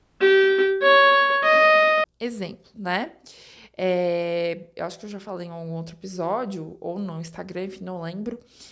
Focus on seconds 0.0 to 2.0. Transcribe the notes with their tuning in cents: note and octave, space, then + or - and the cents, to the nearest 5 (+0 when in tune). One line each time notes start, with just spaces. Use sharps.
G4 -20
C#5 +5
D#5 +0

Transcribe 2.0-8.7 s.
Exemplo, né? É, eu acho que eu já falei em algum outro episódio, ou no Instagram, enfim, não lembro,